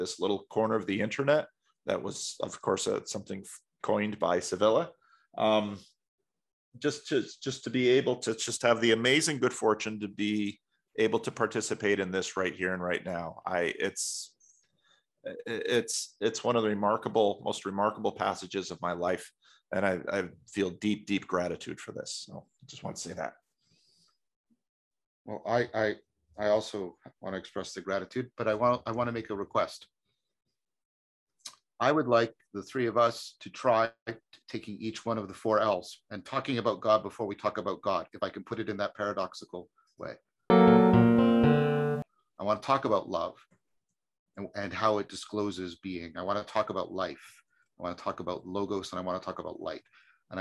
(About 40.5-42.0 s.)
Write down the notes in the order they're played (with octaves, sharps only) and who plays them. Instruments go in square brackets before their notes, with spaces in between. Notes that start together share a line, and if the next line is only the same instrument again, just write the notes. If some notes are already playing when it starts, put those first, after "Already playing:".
Already playing: [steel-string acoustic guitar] F#3 A#3 A4
A#2
A#2
C4
D3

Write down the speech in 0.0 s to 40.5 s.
this little corner of the internet. That was, of course, uh, something coined by Sevilla. Um, just to just to be able to just have the amazing good fortune to be able to participate in this right here and right now. I it's it's it's one of the remarkable, most remarkable passages of my life, and I, I feel deep, deep gratitude for this. So I just want to say that. Well, I I I also want to express the gratitude, but I want I want to make a request. I would like the three of us to try taking each one of the four L's and talking about God before we talk about God, if I can put it in that paradoxical way.